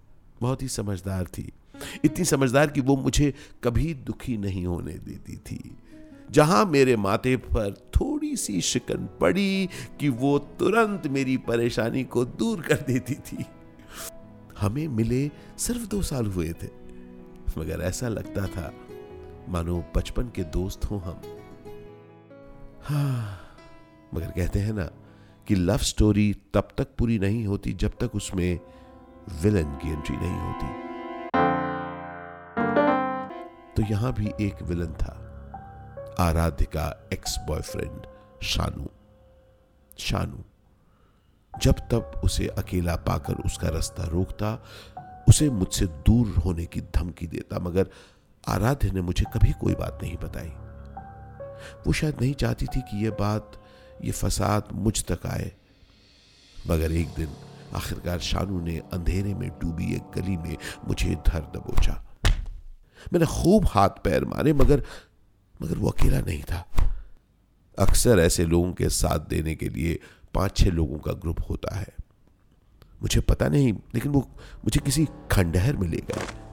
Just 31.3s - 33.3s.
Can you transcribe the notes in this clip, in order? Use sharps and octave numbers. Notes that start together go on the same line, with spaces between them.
F2 D3 C4
G2 D3 A#3
D4
C4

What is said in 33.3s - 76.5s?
तो यहाँ भी एक विलन था आराध्य का एक्स बॉयफ्रेंड शानू। शानू, जब तब उसे अकेला पाकर उसका रास्ता रोकता, उसे मुझसे दूर होने की धमकी देता, मगर आराध्य ने मुझे कभी कोई बात नहीं बताई। वो शायद नहीं चाहती थी कि यह बात, ये फसाद मुझ तक आए। मगर एक दिन आखिरकार शानू ने अंधेरे में डूबी एक गली में मुझे धर दबोचा। मैंने खूब हाथ पैर मारे, मगर मगर वो अकेला नहीं था। अक्सर ऐसे लोगों के साथ देने के लिए पाँच छह लोगों का ग्रुप होता है। मुझे पता नहीं, लेकिन वो मुझे किसी खंडहर में ले गए